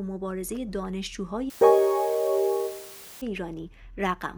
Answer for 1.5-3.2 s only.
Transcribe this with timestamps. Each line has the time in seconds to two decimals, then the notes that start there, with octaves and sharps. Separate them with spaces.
1.61 G4 A#4 C#5 D#5 G#5 C#6